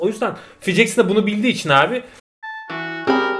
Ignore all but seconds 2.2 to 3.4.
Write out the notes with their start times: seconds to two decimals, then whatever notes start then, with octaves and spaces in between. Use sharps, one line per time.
2.43 A5
2.70 E3 F#4
3.07 C4 G4 G#4 A#4 B5